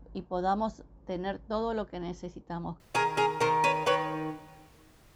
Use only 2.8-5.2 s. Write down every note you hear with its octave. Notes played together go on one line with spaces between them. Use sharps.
D#3 G#4 A#4
G#4 A#4
D#3 A#4 C5
B4 C#5
D#3 B4 C#5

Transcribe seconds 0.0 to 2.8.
y podamos tener todo lo que necesitamos.